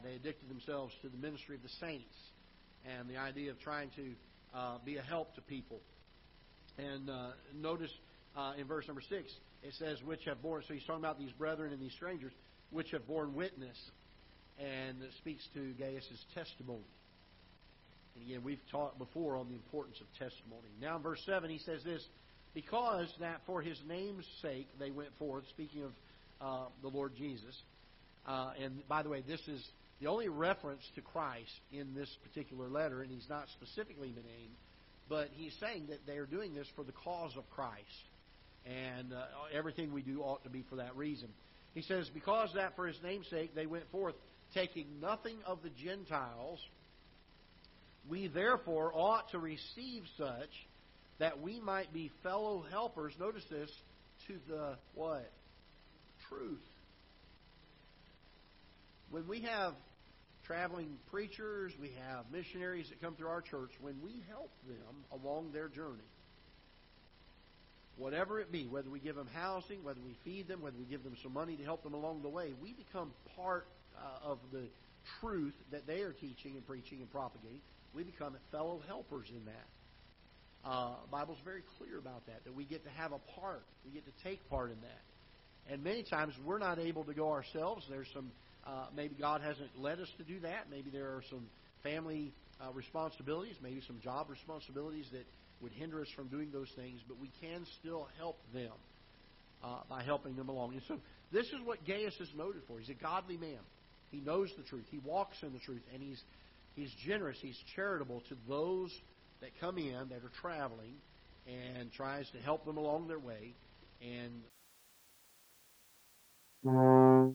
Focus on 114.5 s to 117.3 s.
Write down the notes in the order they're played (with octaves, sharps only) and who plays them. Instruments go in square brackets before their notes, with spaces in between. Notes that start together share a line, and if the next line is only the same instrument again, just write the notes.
[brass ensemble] C3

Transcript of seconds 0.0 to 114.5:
they addicted themselves to the ministry of the saints and the idea of trying to uh, be a help to people. And uh, notice in verse number six, it says, "Which have borne." So he's talking about these brethren and these strangers, which have borne witness, and it speaks to Gaius's testimony. And again, we've taught before on the importance of testimony. Now in verse 7, he says this Because that for his name's sake they went forth, speaking of uh, the Lord Jesus. Uh, and by the way, this is the only reference to Christ in this particular letter, and he's not specifically named, but he's saying that they are doing this for the cause of Christ. And uh, everything we do ought to be for that reason. He says, Because that for his name's sake they went forth, taking nothing of the Gentiles we therefore ought to receive such that we might be fellow helpers, notice this, to the what? Truth. When we have traveling preachers, we have missionaries that come through our church, when we help them along their journey, whatever it be, whether we give them housing, whether we feed them, whether we give them some money to help them along the way, we become part uh, of the truth that they are teaching and preaching and propagating. We become fellow helpers in that. Uh, Bible's very clear about that, that we get to have a part. We get to take part in that. And many times we're not able to go ourselves. There's some, uh, maybe God hasn't led us to do that. Maybe there are some family uh, responsibilities, maybe some job responsibilities that would hinder us from doing those things, but we can still help them uh, by helping them along. And so this is what Gaius is noted for. He's a godly man. He knows the truth. He walks in the truth, and he's he's generous. He's charitable to those that come in that are traveling, and tries to help them along their way. And